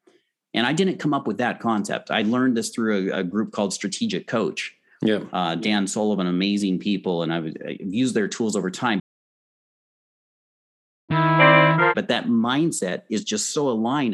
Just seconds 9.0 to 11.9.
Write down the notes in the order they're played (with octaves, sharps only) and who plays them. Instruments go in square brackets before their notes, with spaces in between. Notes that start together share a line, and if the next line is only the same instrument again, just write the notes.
[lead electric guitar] D#3 [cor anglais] E4
[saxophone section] C4 D5
F3 A#4